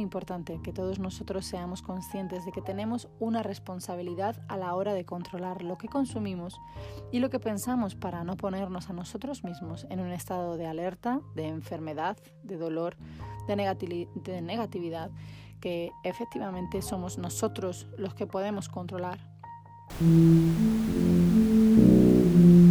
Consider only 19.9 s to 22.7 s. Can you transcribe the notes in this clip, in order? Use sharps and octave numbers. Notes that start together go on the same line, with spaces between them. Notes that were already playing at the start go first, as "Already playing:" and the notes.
E3
A3
F2
A3
B1
F3